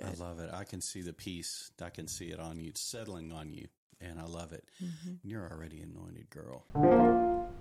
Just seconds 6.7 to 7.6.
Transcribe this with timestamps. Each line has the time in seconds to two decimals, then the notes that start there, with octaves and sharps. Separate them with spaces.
6.75 D3
6.83 F3
6.91 A#3
6.99 F4